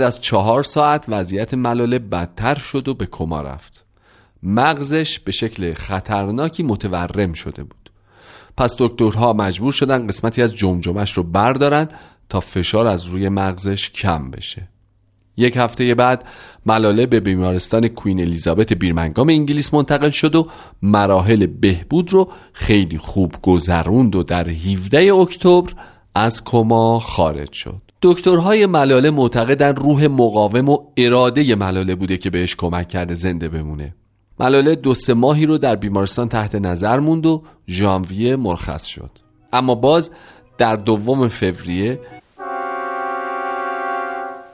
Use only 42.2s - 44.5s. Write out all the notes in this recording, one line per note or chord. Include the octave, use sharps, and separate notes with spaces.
C4 C#4 F#4 G4 F5